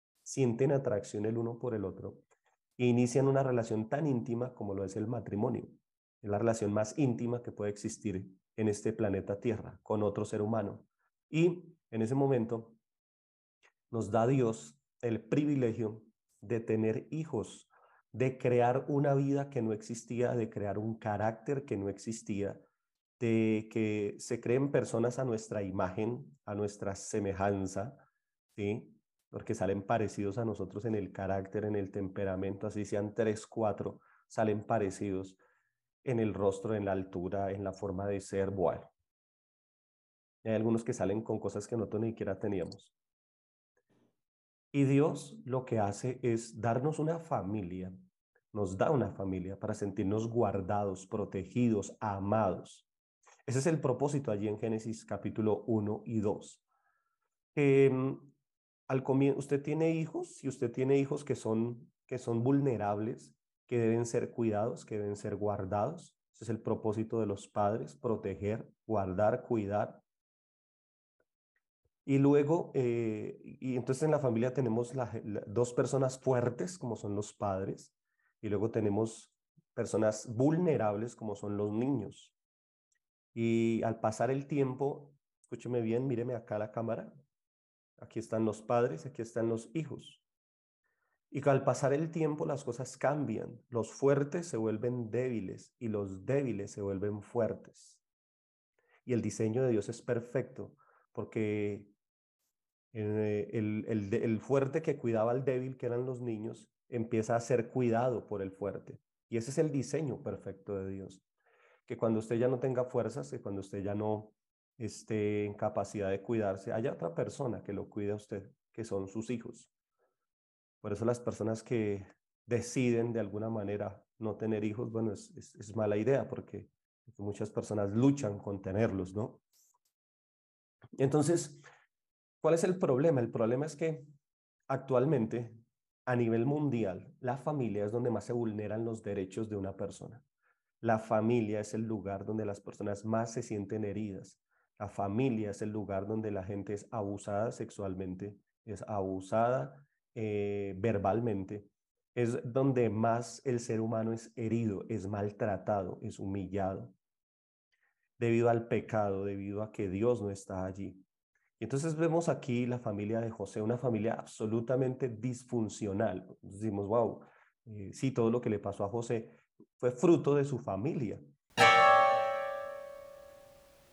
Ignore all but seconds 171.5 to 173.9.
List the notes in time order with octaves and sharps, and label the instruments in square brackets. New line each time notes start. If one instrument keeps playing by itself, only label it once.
[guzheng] C#5 D5 E5 G5 G#5 A#5